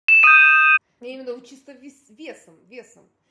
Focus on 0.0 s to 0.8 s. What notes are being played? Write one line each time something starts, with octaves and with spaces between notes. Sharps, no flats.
E7
D#6 G6 D#7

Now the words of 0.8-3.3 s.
Я именно чисто вес, весом, весом